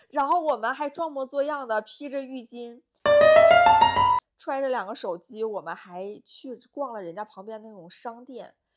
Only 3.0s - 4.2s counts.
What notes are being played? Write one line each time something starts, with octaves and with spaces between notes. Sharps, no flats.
D5
D#5
E5
F5
A5
A#5
B5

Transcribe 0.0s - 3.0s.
然后我们还装模作样的披着浴巾，